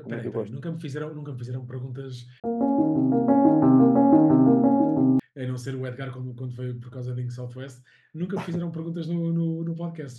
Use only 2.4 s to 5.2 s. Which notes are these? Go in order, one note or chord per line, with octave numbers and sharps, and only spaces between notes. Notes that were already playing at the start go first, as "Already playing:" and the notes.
A#3
C#4
D#3
C3
A#3
C#4
D#3
C3
A#3
C#4
D#3
C3
A#3
C#4
D#3
C3